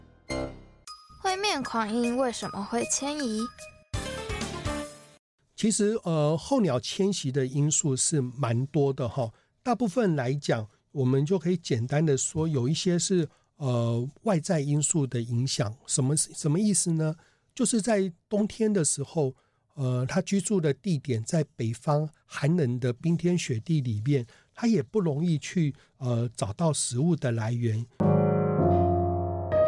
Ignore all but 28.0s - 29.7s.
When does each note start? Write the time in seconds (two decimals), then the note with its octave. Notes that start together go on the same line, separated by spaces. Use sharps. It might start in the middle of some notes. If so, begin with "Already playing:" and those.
Already playing: G#2 D#3 F#3 D5
28.58 F#2 F3
29.52 D#5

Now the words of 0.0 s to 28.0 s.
灰面鵟鹰为什么会迁移？其实，呃，候鸟迁徙的因素是蛮多的哈。大部分来讲，我们就可以简单的说，有一些是呃外在因素的影响。什么什么意思呢？就是在冬天的时候，呃，它居住的地点在北方寒冷的冰天雪地里面，它也不容易去呃找到食物的来源，